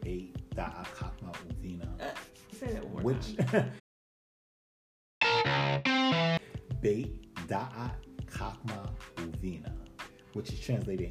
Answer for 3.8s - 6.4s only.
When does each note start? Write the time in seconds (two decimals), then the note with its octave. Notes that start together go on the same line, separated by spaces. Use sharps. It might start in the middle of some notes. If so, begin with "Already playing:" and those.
5.22 A#4 A5
5.46 C#2
5.86 C4
6.12 E3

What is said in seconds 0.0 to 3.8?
Beit Da'at Chakma Uvina, Uh, say that more which.